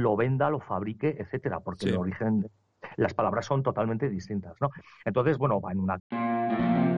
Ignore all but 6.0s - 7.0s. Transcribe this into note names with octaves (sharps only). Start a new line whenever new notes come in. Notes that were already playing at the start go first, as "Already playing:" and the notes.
A#2
A2
A#2 F3 A#3 F4
C3